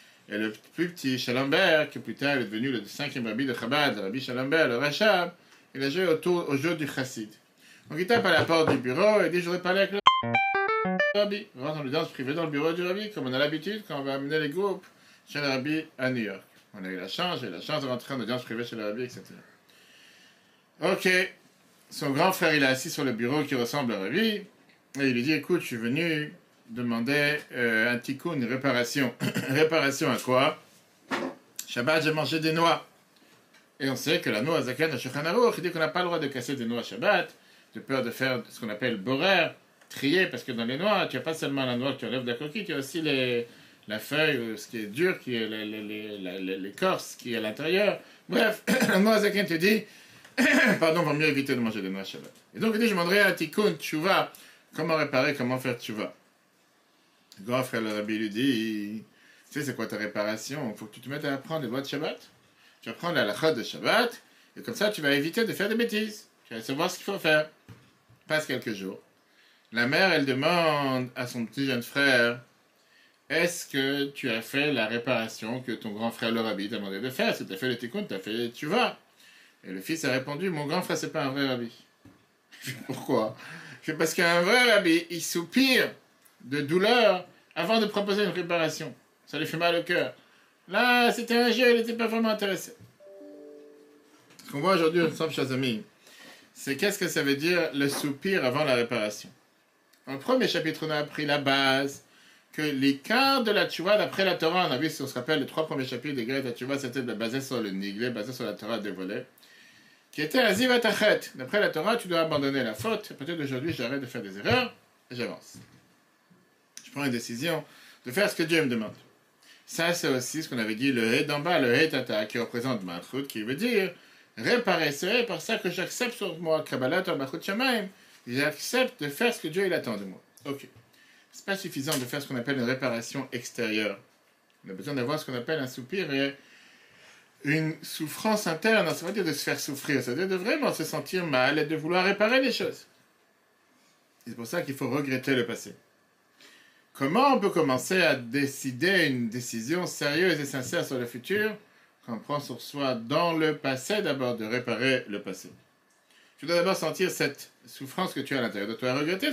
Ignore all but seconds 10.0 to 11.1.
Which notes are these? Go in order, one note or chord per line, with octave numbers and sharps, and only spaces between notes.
C6
A#2
G5
G4
A4
F#3
D5